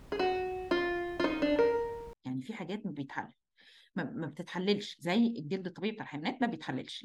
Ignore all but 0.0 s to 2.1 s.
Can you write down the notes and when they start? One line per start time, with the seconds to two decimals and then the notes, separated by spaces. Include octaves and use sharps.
0.12 G#4
0.19 F#4
0.71 F4
1.20 F4
1.24 D#4
1.42 D4
1.59 A#4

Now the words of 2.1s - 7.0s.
يعني في حاجات ما بيتحلل ما, ما بتتحللش زي الجلد الطبيعي بتاع الحيوانات ما بيتحللش.